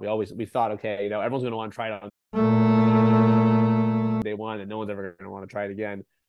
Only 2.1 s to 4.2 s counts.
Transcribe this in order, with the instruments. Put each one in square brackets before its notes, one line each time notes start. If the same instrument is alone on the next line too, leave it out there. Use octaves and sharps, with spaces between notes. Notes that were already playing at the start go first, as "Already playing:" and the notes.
[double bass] A#2 A3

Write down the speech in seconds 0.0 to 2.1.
We always we thought, okay, you know, everyone's going to want to try it on